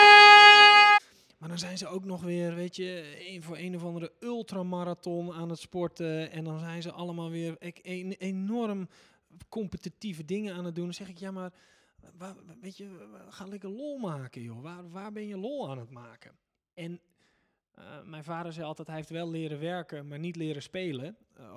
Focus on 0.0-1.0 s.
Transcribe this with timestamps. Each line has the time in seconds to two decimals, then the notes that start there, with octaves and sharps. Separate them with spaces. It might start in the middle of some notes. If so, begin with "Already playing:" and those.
Already playing: G#4